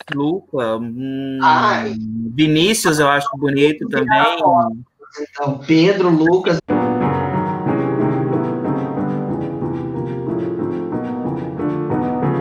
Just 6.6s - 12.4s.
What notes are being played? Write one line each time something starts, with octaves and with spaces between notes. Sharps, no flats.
A#2 F#3 B3 D4
F#2 C#3 F#3
G#2 D#3 F#3
C3 E3 G#3 C#4
C3 D#3 G#3 C#4 E4
A2 F#3 B3 E4
C#3 F#3 A3 C4 D#4
G2 D3 G3 B3 D4
E2 C#3 E3 G#3
E2 C3 E3
C3 F3 A#3
A2 F3 G#3 C#4 E4
G#2 F3 A3 C4
B2 F#3 A#3 D#4
F2 C#3 E3
D3 F3 A3 D4
E2 B2 F#3 B3 D#4
C#3 F3 A3